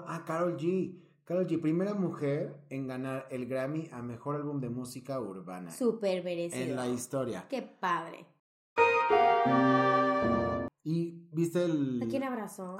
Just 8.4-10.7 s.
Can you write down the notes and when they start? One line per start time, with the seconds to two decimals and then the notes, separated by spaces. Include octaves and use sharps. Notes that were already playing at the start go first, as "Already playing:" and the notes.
8.78 A#4 C5 D#6
9.10 G4 G#4 F5 F#5
9.45 C3 D5
10.21 F1 C2 A#2